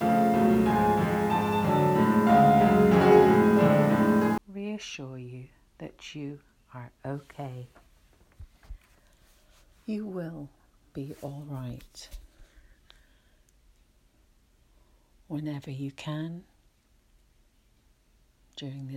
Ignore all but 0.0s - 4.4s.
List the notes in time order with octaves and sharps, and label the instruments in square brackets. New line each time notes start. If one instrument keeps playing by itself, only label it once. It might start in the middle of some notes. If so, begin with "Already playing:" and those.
[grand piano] F2 C#3 F3 A3 F5
C#2 B2 F#3 A3
G#2 F3 G#3 G#5
F2 F3 G#3
G#2 A5
G#3
A5
A5
F2 D3 F#3
A2 G#3
D2 C#3 G#3 F5
F#2 C#3 G#3
F2 C#3 G#3 G#4
F#4
G#4
A2 G#3
F2 D3 G#3 D4
A2 G#3
G#3 G#4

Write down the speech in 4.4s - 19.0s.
reassure you that you are okay. You will be all right. Whenever you can, during the